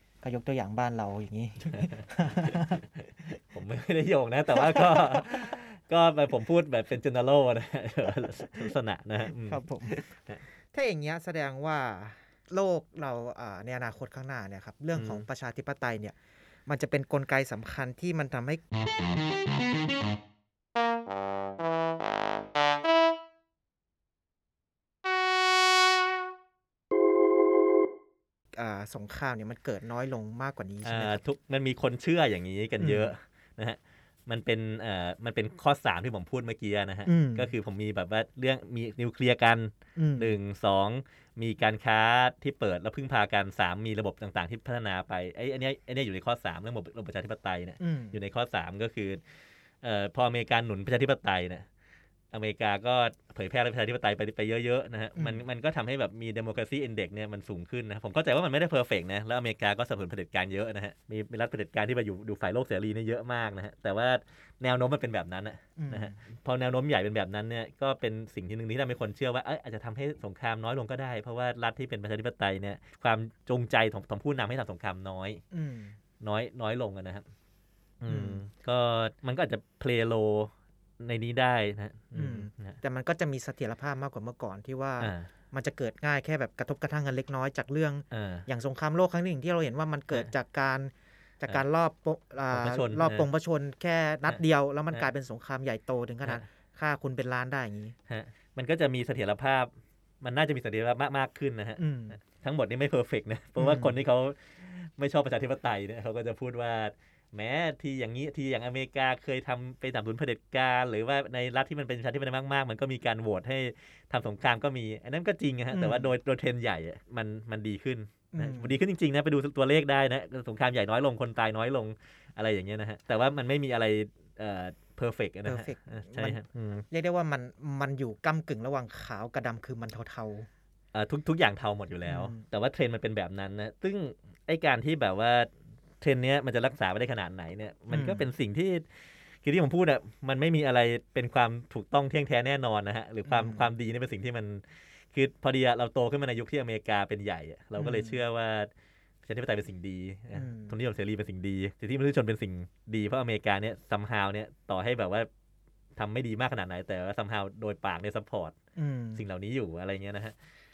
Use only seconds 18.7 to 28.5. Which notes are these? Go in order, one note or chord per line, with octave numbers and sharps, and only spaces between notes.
A2
A4
F2
D#3
G4
C#2
B3
D#3
C#4
G#2
A#3
G2
E3
G#1
D3
E4
F#4
E4 F#4 G#4 C5 C6